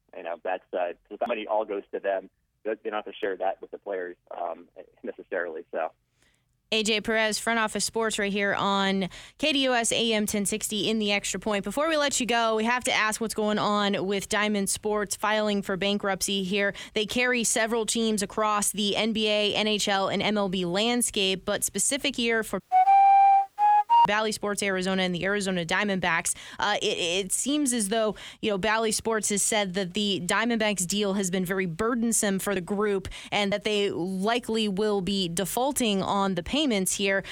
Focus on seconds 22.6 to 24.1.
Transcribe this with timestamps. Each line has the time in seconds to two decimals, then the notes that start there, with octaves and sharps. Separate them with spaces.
22.72 F#5
22.86 G5
23.60 G#5
23.90 A#5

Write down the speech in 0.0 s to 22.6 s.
you know, that's uh, that money all goes to them. They don't have to share that with the players um, necessarily. So. AJ Perez, front office sports, right here on KDUS AM 1060 in the extra point. Before we let you go, we have to ask what's going on with Diamond Sports filing for bankruptcy here. They carry several teams across the NBA, NHL, and MLB landscape, but specific here for